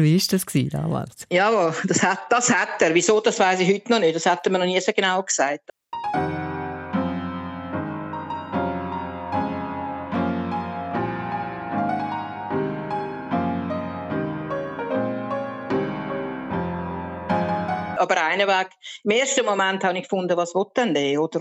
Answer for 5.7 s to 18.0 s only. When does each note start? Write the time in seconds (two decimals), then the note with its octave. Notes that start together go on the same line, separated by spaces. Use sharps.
5.93 A#5
6.04 G#5
6.14 F2 C3 D#3 F#5
6.93 F#2 F3 C4
7.73 F#1 F#2 D#3 G#3
8.13 A#5
8.30 A#5
8.53 F2 C3 F#3 C#4 F4
8.92 A#5
9.32 F#1 F2 C#3 G#3 G#5
10.12 F#2 F3 A#3 C#4 F4
10.52 G#5
10.91 C2 A#2 F3 A#3
11.32 G#5
11.71 G#2 D#3 A#3 C#4
11.78 F5
11.89 F#5
12.00 G#5
12.12 A#5
12.50 C2 C3 D#3 G#3
12.91 G#5
13.31 F#2 C#3 F3 A#3
13.70 D#5
14.10 C#2 C3 D#3
14.50 C#5
14.79 A#4
14.90 A#2 G#3 C4 D#4 C5
15.30 C#5
15.70 C2 C3 D#3 G#3 C4
16.10 C#5
16.50 F1 F2 C3 F3
17.29 G#1 F#2 F3 G#3 D#4 G#5
17.49 G#5
17.68 F#5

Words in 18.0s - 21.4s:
Aber einen Weg, im ersten Moment habe ich gefunden, was will denn der, oder?